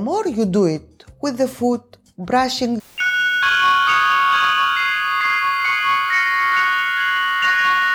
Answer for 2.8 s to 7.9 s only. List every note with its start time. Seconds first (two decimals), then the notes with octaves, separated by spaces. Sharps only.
2.98 F#6 C#7 F7
3.42 C#6 F6 G#6 D#7 F#7
3.87 D#6 F#6 C#7 F7
4.32 C#6 F6 G#6 D#7 F#7
4.76 F6 C7 D#7 F#7
5.21 C#6 F6 G#6 C7
5.64 C#6 F#6 C#7 F#7
6.09 F6 A#6 C#7
6.53 F#6 C#7 F7
6.97 G#6 C7 F#7
7.42 C#6 F#6 A#6 F7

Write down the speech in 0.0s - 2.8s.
more you do it with the food, brushing